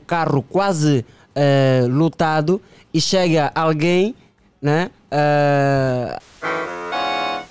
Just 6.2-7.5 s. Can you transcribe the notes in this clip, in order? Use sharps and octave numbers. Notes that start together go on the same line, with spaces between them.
F#2 A2 D#3 E3
F2
E2 G#2 C#4 F4 F#5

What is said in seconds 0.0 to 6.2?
carro quase eh, lotado e chega alguém né, eh,